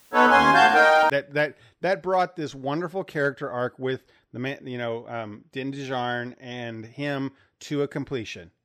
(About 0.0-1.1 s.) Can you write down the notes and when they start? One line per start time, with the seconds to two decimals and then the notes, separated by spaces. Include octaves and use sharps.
0.14 B3 D#4 A4 B4 C#5
0.30 D#2 C#4 G#5 C6
0.54 A2 F#4 F5 A5 G6
0.74 D#4 A#4 G5